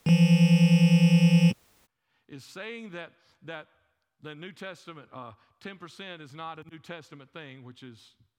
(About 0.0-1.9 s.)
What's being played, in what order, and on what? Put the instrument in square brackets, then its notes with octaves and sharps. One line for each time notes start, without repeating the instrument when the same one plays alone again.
[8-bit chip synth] E3 F3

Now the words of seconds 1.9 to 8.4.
Is saying that, that the New Testament, uh, 10% is not a New Testament thing, which is